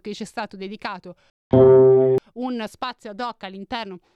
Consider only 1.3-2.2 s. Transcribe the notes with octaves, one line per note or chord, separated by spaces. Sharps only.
C3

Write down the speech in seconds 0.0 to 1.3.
che ci è stato dedicato